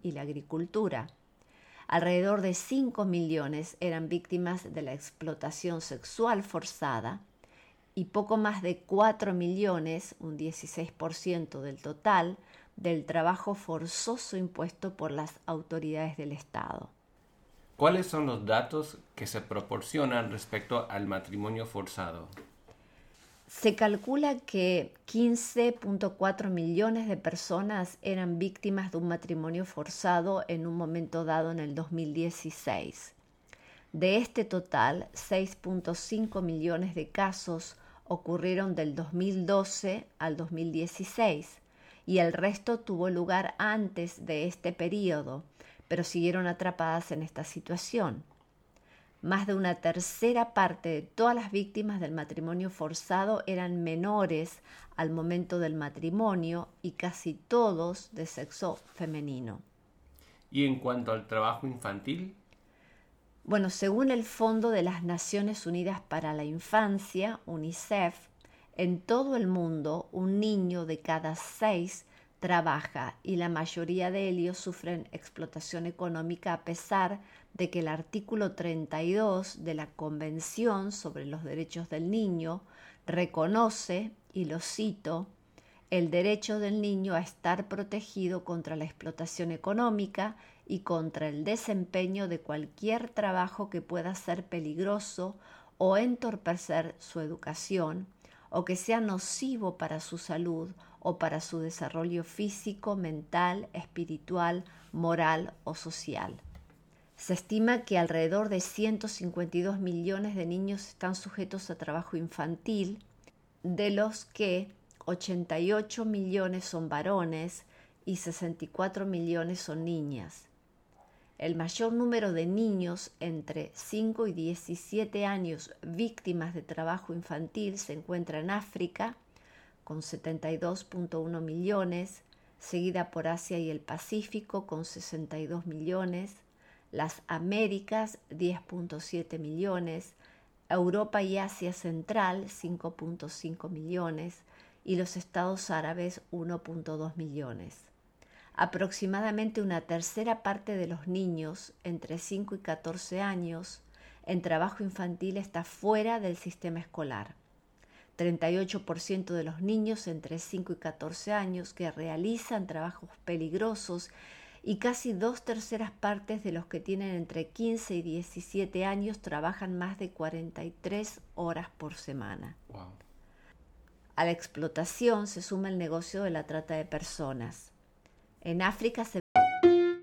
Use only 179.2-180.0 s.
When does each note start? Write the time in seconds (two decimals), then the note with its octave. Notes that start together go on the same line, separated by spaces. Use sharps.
179.36 F#5
179.63 F4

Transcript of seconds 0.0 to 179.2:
y la agricultura. Alrededor de 5 millones eran víctimas de la explotación sexual forzada y poco más de 4 millones, un 16% del total, del trabajo forzoso impuesto por las autoridades del Estado. ¿Cuáles son los datos que se proporcionan respecto al matrimonio forzado? Se calcula que 15.4 millones de personas eran víctimas de un matrimonio forzado en un momento dado en el 2016. De este total, 6.5 millones de casos ocurrieron del 2012 al 2016 y el resto tuvo lugar antes de este periodo, pero siguieron atrapadas en esta situación. Más de una tercera parte de todas las víctimas del matrimonio forzado eran menores al momento del matrimonio y casi todos de sexo femenino. ¿Y en cuanto al trabajo infantil? Bueno, según el Fondo de las Naciones Unidas para la Infancia, UNICEF, en todo el mundo un niño de cada seis trabaja y la mayoría de ellos sufren explotación económica a pesar de que el artículo 32 de la Convención sobre los Derechos del Niño reconoce, y lo cito, el derecho del niño a estar protegido contra la explotación económica y contra el desempeño de cualquier trabajo que pueda ser peligroso o entorpecer su educación, o que sea nocivo para su salud o para su desarrollo físico, mental, espiritual, moral o social. Se estima que alrededor de 152 millones de niños están sujetos a trabajo infantil, de los que 88 millones son varones y 64 millones son niñas. El mayor número de niños entre 5 y 17 años víctimas de trabajo infantil se encuentra en África, con 72.1 millones, seguida por Asia y el Pacífico, con 62 millones, las Américas, 10.7 millones, Europa y Asia Central, 5.5 millones, y los Estados Árabes, 1.2 millones. Aproximadamente una tercera parte de los niños entre 5 y 14 años en trabajo infantil está fuera del sistema escolar. 38% de los niños entre 5 y 14 años que realizan trabajos peligrosos y casi dos terceras partes de los que tienen entre 15 y 17 años trabajan más de 43 horas por semana. A la explotación se suma el negocio de la trata de personas. En África se